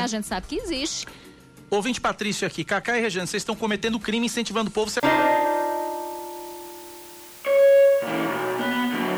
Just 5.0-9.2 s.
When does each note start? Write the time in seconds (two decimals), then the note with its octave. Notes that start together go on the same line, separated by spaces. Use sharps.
5.03 D4 D#4 F4 C5 C#5 D#5
7.46 C#5
8.02 A#2 E3
8.27 B1
8.59 B3
8.93 D3 F#3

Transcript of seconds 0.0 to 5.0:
a gente sabe que existe. Ouvinte Patrício aqui, Cacá e Regiane, vocês estão cometendo crime incentivando o povo a se